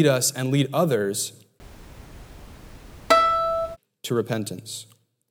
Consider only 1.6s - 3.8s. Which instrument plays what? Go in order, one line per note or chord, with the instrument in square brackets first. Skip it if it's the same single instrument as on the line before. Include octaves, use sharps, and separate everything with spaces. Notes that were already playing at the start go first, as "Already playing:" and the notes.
[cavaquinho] E5